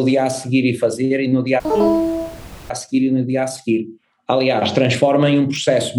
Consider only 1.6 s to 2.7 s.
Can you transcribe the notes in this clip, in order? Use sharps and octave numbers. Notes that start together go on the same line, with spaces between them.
D#4
A4
G#3
E4